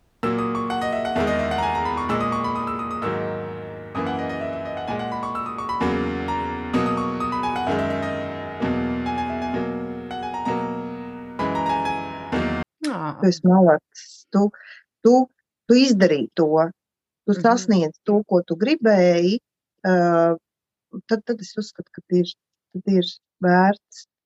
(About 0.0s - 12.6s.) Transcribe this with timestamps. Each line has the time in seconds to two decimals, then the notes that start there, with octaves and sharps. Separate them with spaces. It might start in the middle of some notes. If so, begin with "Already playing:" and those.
0.23 A#2 F#3 A#3 E6
0.38 D#6
0.55 C#6
0.70 F#5
0.81 D#5
0.92 E5
1.05 F#5
1.16 E2 D#3 G#3 E5
1.27 D#5
1.39 E5
1.51 F#5
1.58 A#5
1.63 G#5
1.75 A#5
1.85 B5
1.97 C#6
2.09 A#2 G#3 E6
2.21 D#6
2.32 C#6
2.44 B5
2.56 D#6
2.67 E6
2.79 D#6
2.91 D#6
3.02 G#2 D#3 F#3 A#3 E6
3.95 F#2 E3 A#3 D#6
4.07 F#5
4.18 D#5
4.29 D#5
4.41 E5
4.53 E5
4.65 D#5
4.77 F#5
4.87 A#2 G#3 G#5
4.99 F#5
5.12 B5
5.23 C#6
5.35 E6
5.46 D#6
5.58 C#6
5.69 B5
5.81 E2 C#3 F#3 A#3
6.28 A#5
6.73 B2 F#3 A#3 D#6
6.86 D#6
6.97 C#6
7.20 D#6
7.32 B5
7.43 G#5
7.56 F#5
7.67 F#2 D#3 G#3 E5
7.79 E5
7.90 E5
8.03 D#5
8.60 E2 B2 F#3 A#3
9.06 G#5
9.18 G#5
9.30 E5
9.42 G#5
9.53 B2 F#3 A#3
10.11 F#5
10.23 G#5
10.34 A#5
10.45 B2 F#3 A#3 A#5
11.39 F#2 E3 G#3 B5
11.55 A#5
11.66 A#5
11.69 G#5
11.85 G#5
12.32 E2 D#3 F#3 A#3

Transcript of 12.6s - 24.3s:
Oh. Tu esi malacis. Tu, tu, tu izdarīji to. Tu -hmm. sasniedz to, ko tu gribēji. Uh, tad, tad es uzskatu, ka ir, ir vērts.